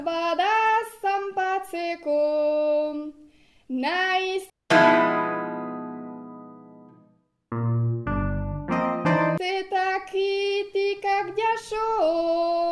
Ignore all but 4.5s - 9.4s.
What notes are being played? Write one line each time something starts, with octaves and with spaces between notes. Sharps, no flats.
B2 F3 G#3 B3 D#4 E4
A#2
G1 D4
F3 A#3 C4 D#5
E3 D4 D#4 C5 D5 D#5